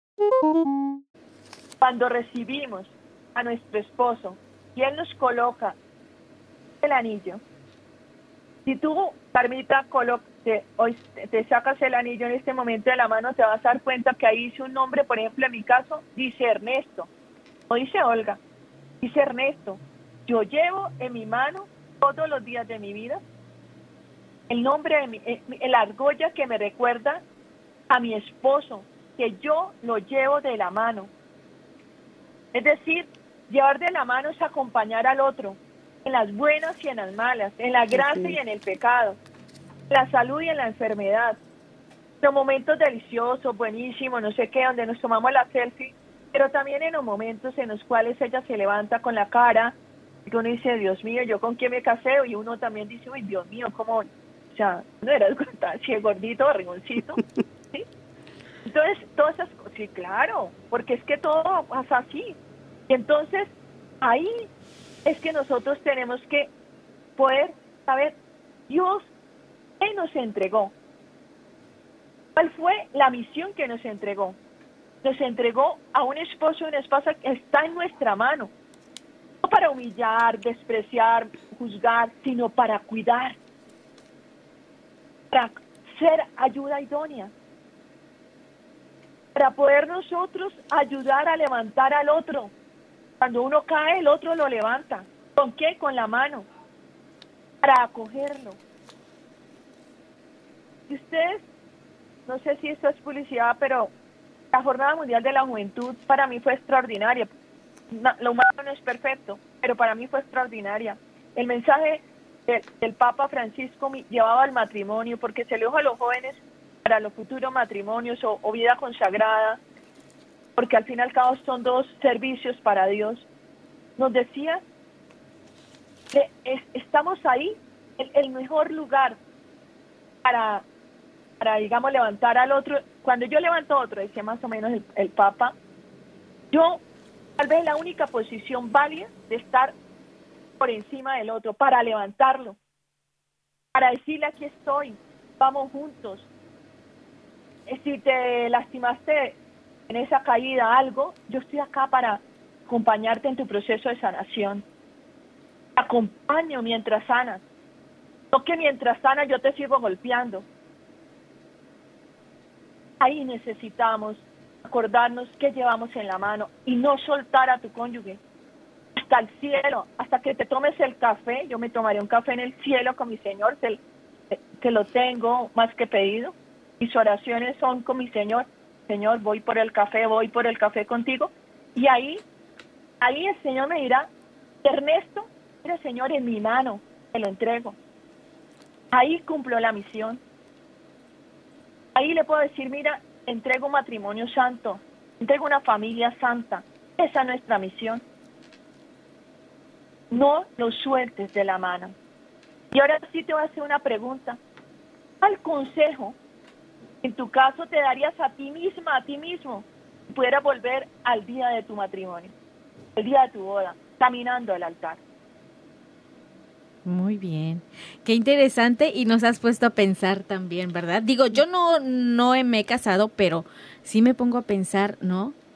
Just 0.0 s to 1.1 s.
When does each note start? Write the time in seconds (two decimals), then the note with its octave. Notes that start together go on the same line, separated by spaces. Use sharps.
0.20 G#4
0.31 C5
0.43 D#4
0.54 E4
0.65 C#4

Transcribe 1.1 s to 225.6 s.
Cuando recibimos a nuestro esposo y él nos coloca el anillo, si tú, Carmita, te, hoy te sacas el anillo en este momento de la mano, te vas a dar cuenta que ahí dice un nombre, por ejemplo, en mi caso, dice Ernesto, o dice Olga. Dice Ernesto, yo llevo en mi mano todos los días de mi vida el nombre de mi, eh, la argolla que me recuerda a mi esposo, que yo lo llevo de la mano. Es decir, llevar de la mano es acompañar al otro en las buenas y en las malas, en la gracia y en el pecado, en la salud y en la enfermedad. Los momentos deliciosos, buenísimos, no sé qué, donde nos tomamos la selfie pero también en los momentos en los cuales ella se levanta con la cara y uno dice, Dios mío, ¿yo con quién me casé? Y uno también dice, uy, Dios mío, ¿cómo? O sea, no eras así gordito, barrigoncito. ¿sí? Entonces, todas esas cosas, sí, claro, porque es que todo pasa así. Y entonces, ahí es que nosotros tenemos que poder saber Dios qué nos entregó. ¿Cuál fue la misión que nos entregó? Nos entregó a un esposo y una esposa que está en nuestra mano. No para humillar, despreciar, juzgar, sino para cuidar. Para ser ayuda idónea. Para poder nosotros ayudar a levantar al otro. Cuando uno cae, el otro lo levanta. ¿Con qué? Con la mano. Para acogerlo. Y ustedes, no sé si esto es publicidad, pero la Jornada Mundial de la Juventud para mí fue extraordinaria. lo humano no es perfecto, pero para mí fue extraordinaria. El mensaje del, Papa Francisco llevaba al matrimonio, porque se le dijo a los jóvenes para los futuros matrimonios o, vida consagrada, porque al fin y al cabo son dos servicios para Dios. Nos decía que estamos ahí, el mejor lugar para para, digamos, levantar al otro. Cuando yo levanto otro, decía más o menos el, Papa, yo tal vez la única posición válida de estar por encima del otro, para levantarlo, para decirle aquí estoy, vamos juntos. Si te lastimaste en esa caída algo, yo estoy acá para acompañarte en tu proceso de sanación. Acompaño mientras sanas. No que mientras sanas yo te sigo golpeando. Ahí necesitamos acordarnos que llevamos en la mano y no soltar a tu cónyuge hasta el cielo, hasta que te tomes el café. Yo me tomaré un café en el cielo con mi Señor, que, lo tengo más que pedido. Mis oraciones son con mi Señor. Señor, voy por el café, voy por el café contigo. Y ahí, ahí el Señor me dirá, Ernesto, eres Señor en mi mano, te lo entrego. Ahí cumplo la misión. Ahí le puedo decir, mira, entrego un matrimonio santo, entrego una familia santa. Esa es nuestra misión. No lo sueltes de la mano. Y ahora sí te voy a hacer una pregunta. ¿Cuál consejo en tu caso te darías a ti misma, a ti mismo, si pudieras volver al día de tu matrimonio, el día de tu boda, caminando al altar? Muy bien. Qué interesante y nos has puesto a pensar también, ¿verdad? Digo, yo no, no me he casado, pero sí me pongo a pensar, ¿no?